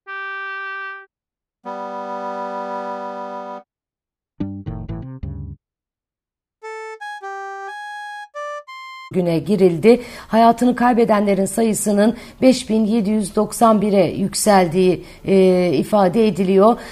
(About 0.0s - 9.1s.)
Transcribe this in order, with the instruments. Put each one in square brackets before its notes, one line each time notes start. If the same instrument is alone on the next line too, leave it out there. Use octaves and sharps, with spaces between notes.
[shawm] G4
[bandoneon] G3 B3
[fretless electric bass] G2 G3 D4
F1 A2 D#3
G1 A2 E3
C3
D2 G2 C#3
[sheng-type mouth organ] A4
G#5
G4
G#5
D5
C6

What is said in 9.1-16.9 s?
güne girildi. Hayatını kaybedenlerin sayısının 5791'e yükseldiği e, ifade ediliyor.